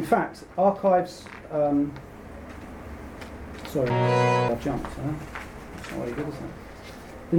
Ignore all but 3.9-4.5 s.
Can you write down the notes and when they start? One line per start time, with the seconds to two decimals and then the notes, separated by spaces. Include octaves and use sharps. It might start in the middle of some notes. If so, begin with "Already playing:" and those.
Already playing: B2 F#3 A#3
4.05 B4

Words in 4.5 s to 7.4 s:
I've jumped. Huh? Not very good, is it? The